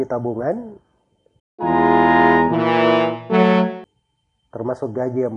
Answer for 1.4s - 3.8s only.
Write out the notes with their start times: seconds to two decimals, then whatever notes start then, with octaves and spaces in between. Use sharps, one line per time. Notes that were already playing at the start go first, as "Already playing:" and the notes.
1.61 E2 G#3 E4 F4 G#5 A#5
2.49 A#2 E3
3.30 F#3 A3